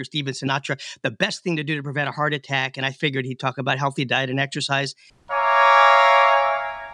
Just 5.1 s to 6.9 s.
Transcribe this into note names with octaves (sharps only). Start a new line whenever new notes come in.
C#5 E5 F5 G#5 A#5 D6